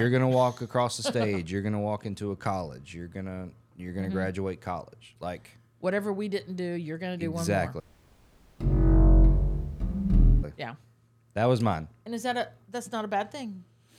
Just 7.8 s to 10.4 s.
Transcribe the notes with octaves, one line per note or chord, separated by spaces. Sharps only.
F#1 B1
D2
F3 G3
E1 C#4